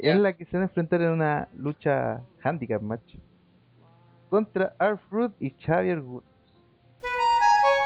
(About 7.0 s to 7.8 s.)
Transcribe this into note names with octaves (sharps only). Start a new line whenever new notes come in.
B4
A#5
G#5
C#5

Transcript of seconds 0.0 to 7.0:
la que se van a enfrentar en una lucha handicap match contra Arfrud y Xavier Woods.